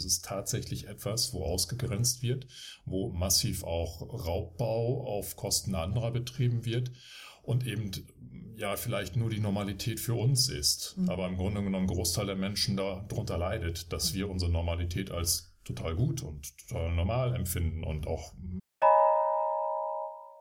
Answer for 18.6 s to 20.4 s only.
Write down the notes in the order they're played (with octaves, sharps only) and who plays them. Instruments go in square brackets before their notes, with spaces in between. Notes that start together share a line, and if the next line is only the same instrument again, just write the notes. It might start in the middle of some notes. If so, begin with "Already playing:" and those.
[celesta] C#5 D#5 G#5 A#5 B5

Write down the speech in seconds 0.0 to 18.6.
ist tatsächlich etwas, wo ausgegrenzt wird, wo massiv auch Raubbau auf Kosten anderer betrieben wird und eben ja vielleicht nur die Normalität für uns ist, mhm. aber im Grunde genommen ein Großteil der Menschen darunter leidet, dass wir unsere Normalität als total gut und total normal empfinden und auch